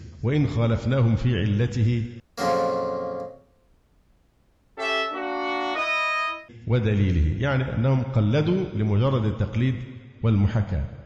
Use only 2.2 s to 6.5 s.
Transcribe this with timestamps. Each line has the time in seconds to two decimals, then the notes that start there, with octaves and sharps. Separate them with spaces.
2.38 F2 A#2 C#3 F#3 A#3
4.78 C#4 G4 A4 E5
5.12 A#3 D4 F#4
5.76 E4 D#5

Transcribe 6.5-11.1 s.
ودليله يعني أنهم قلدوا لمجرد التقليد والمحاكاة.